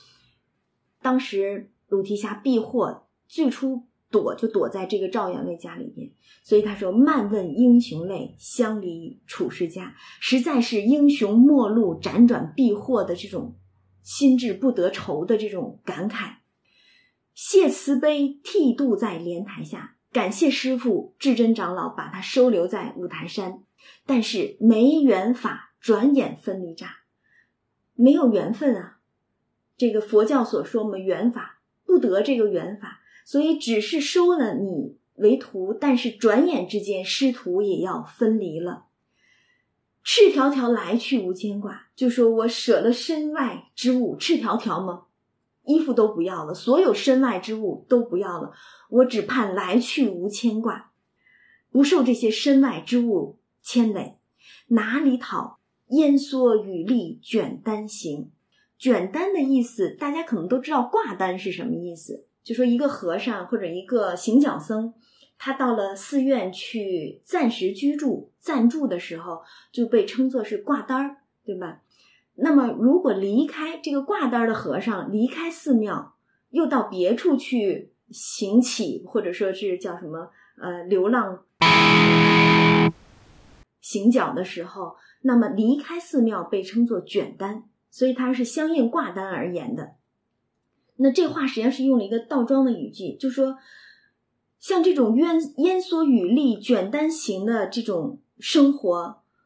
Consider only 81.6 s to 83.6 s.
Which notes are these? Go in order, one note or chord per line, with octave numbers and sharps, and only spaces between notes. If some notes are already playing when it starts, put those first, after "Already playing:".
E3 G#3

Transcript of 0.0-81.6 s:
当时鲁提辖避祸，最初。躲就躲在这个赵员外家里边，所以他说：“漫问英雄泪，相离处世家。”实在是英雄末路辗转避祸的这种心智不得愁的这种感慨。谢慈悲剃度在莲台下，感谢师傅智真长老把他收留在五台山，但是没缘法，转眼分离乍，没有缘分啊！这个佛教所说嘛，缘法不得这个缘法。所以只是收了你为徒，但是转眼之间师徒也要分离了。赤条条来去无牵挂，就说我舍了身外之物，赤条条吗？衣服都不要了，所有身外之物都不要了，我只盼来去无牵挂，不受这些身外之物牵累。哪里讨烟蓑雨笠卷单行？卷单的意思，大家可能都知道，挂单是什么意思。就说一个和尚或者一个行脚僧，他到了寺院去暂时居住、暂住的时候，就被称作是挂单儿，对吧？那么如果离开这个挂单的和尚，离开寺庙，又到别处去行乞，或者说是叫什么呃流浪